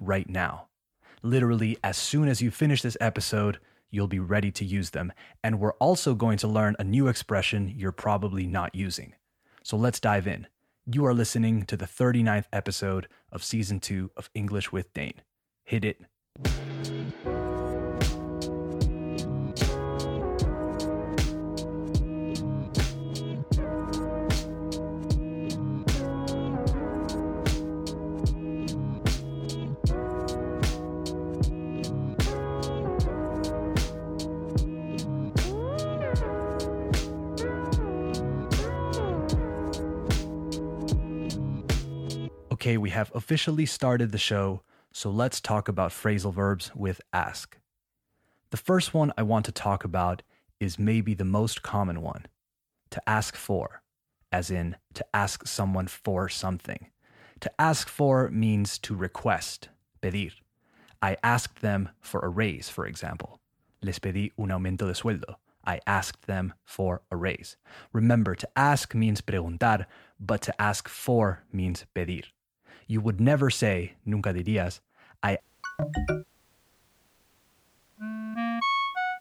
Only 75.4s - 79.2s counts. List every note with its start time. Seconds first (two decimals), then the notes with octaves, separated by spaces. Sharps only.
75.64 C#6 F#6
75.79 D3 D#3
75.94 G#1 D2 F#5 A#6
76.08 D#3 F#4 D5 F6 D7
78.00 A3
78.36 A#3
78.62 C#6
78.96 F#5